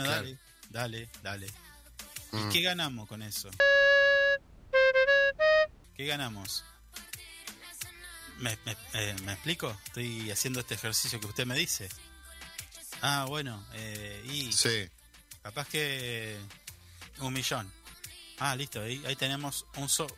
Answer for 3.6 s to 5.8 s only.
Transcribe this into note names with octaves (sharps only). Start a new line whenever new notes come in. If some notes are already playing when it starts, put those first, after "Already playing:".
Already playing: C#5
C5
C5
C#5
D#5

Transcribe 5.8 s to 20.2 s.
¿Qué ganamos? ¿Me, me- eh, ¿me explico? Estoy haciendo este ejercicio que usted me dice. Ah, bueno, eh, y Sí, capaz que un millón. Ah, listo, ahí, ahí tenemos un, so-